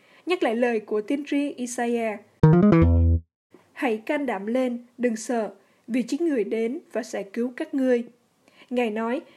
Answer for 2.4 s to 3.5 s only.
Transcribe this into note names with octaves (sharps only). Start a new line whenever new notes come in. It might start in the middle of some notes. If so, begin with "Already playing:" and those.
D#3
F3
G#3
E3
E2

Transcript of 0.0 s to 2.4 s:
nhắc lại lời của tiên tri Isaiah,